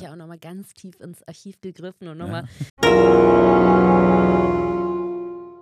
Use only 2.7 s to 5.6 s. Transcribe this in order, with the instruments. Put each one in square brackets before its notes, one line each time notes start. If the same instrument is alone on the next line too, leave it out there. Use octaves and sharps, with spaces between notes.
[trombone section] B1 E2 [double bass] F#3 C#4 [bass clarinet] F4 [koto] A#4 E5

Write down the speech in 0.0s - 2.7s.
ich ja auch nochmal ganz tief ins Archiv gegriffen und nochmal